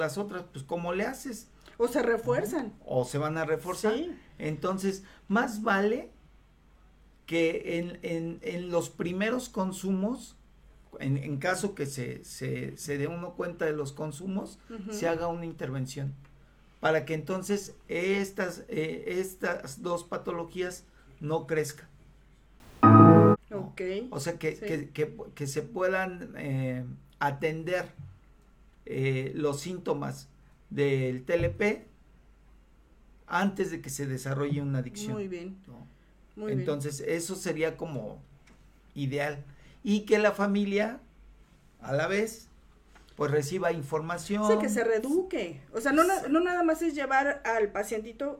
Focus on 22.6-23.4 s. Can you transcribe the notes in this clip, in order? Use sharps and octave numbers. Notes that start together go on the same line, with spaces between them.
A2 D#6
E3
G#3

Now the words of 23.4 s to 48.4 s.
O sea, que, que, que, que, se puedan eh, atender eh, los síntomas del TLP antes de que se desarrolle una adicción. Muy bien. Entonces, eso sería como ideal. Y que la familia, a la vez, pues reciba información. Sí, que se reduque. O sea, no, no nada más es llevar al pacientito